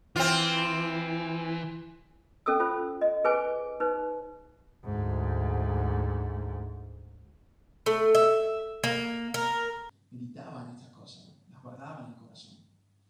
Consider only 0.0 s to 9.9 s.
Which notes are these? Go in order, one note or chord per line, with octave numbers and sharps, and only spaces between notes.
E3 C4 F4
C#4 A4 D#6 E6
F4 C5
D#5
G#4 B4 C5 G#5 D6
D#4 B4 C5
D2 G#2
A3
E5
A#3
A#4